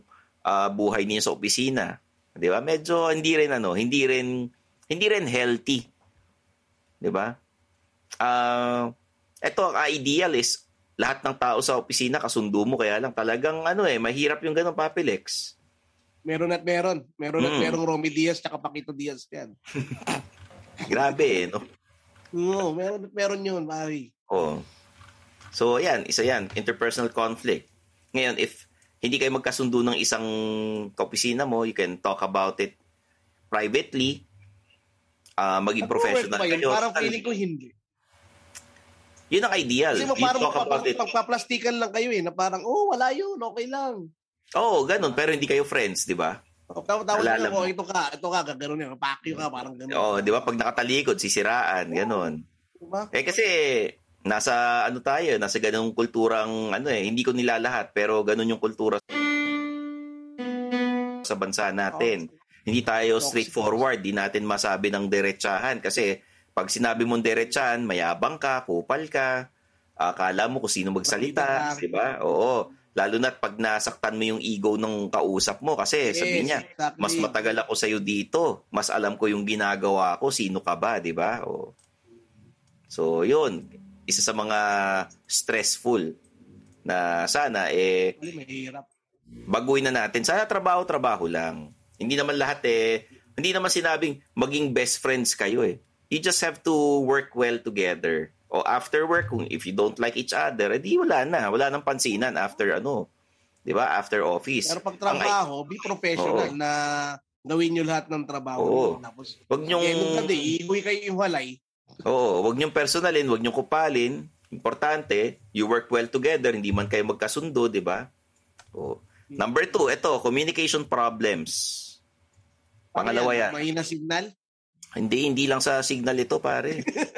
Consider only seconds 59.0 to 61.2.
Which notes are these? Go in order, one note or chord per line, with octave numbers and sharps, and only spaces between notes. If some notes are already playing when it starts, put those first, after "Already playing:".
D4
B3
B3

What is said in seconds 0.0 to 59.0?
ah, buhay niyo sa opisina. Di ba? Medyo hindi rin, ano, hindi rin, hindi rin healthy. Di ba? Ah, ito, ang ideal is, lahat ng tao sa opisina kasundo mo, kaya lang talagang, ano eh, mahirap yung ganun, Papilex. Meron at meron. Meron at Mm. merong Romy Diaz tsaka Paquito Diaz yan. Grabe, eh, no? Oo, meron at meron yun, pari. Oo. So, yan, isa yan, interpersonal conflict. Ngayon, if hindi kayo magkasundo ng isang kaopisina mo, you can talk about it privately, ah maging professional Ano, ba yun? kayo. Parang feeling ko hindi. Yun ang ideal. Kasi You parang talk about it. magpaplastikan lang kayo eh, na parang, oh, wala yun, okay lang. Oo, oh, ganun. Pero hindi kayo friends, di ba? Oh, Tapos tapos Alala lang, oh, ito ka, ito ka, gano'n yun, pakyo ka, parang gano'n. Oo, di ba? Pag nakatalikod, sisiraan, ganun. Diba? Eh kasi, nasa ano tayo, nasa ganung kulturang, ano eh, hindi ko nilalahat, pero ganun yung kultura